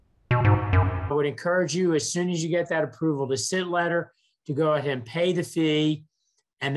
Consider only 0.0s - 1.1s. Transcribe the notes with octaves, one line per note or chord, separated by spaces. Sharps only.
B2
G#2
F#2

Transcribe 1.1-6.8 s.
would encourage you, as soon as you get that approval to sit letter, to go ahead and pay the fee and